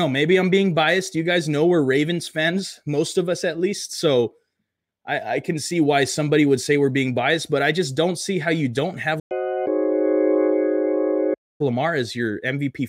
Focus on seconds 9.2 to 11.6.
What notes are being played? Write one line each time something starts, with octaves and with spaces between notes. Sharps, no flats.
F#4 C5 D#5 F#5
D#4 F#4 G#4 C5 C#5